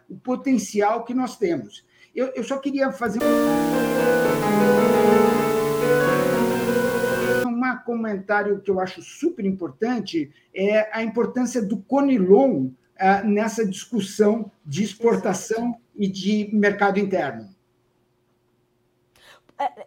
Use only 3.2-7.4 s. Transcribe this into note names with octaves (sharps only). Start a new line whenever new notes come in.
A#3 D4 D5
E3
A#3 C4 C5
C5
E3 B3 B4
D3 A3 A4
G#3 G#4
G3
B3 B4
A3 A#3 A4
G#3 G#4
A#3
A4
D3 G#4
A3 A4
D3
D3 B3 B4
C#5
F#3 C4 C5
B2 A#3 A#4
C4 C5
A#3
B4
A#3 C5
B4
B2 C5
B3 B4